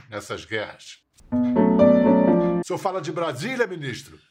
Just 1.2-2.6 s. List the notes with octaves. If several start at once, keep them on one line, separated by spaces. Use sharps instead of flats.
B2
F#3 A3 C#4
B2 D5
F#3 A3 C#4
F3